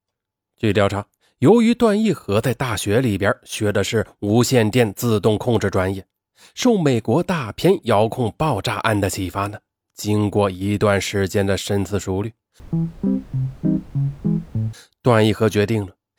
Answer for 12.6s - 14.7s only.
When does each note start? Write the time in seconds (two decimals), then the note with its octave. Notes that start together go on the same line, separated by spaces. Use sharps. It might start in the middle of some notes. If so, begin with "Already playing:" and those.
12.73 E3
13.03 G3 C4
13.34 C3
13.64 E3 G3 C4 D#4
13.95 C#3
14.25 E3 G#3
14.55 A2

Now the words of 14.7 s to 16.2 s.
段义和决定了